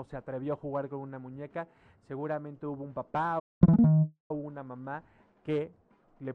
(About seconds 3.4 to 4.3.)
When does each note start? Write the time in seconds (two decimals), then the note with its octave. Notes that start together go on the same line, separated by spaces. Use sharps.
3.63 F3
3.68 E3
3.73 G#3
3.78 A#3
3.84 D#3